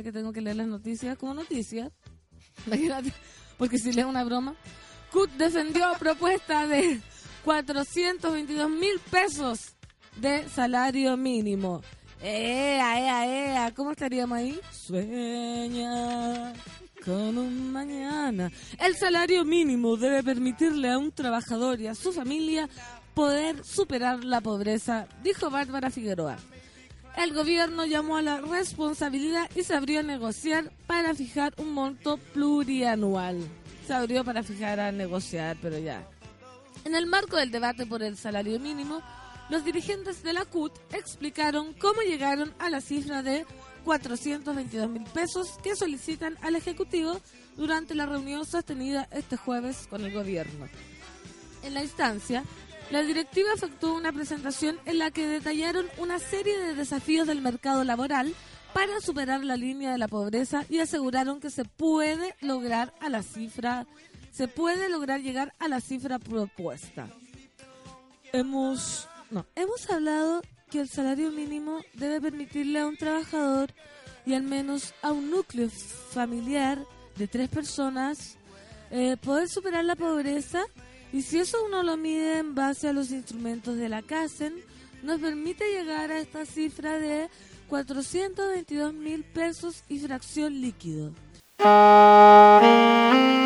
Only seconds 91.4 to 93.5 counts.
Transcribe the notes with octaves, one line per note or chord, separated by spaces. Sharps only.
G#3
A#3
C4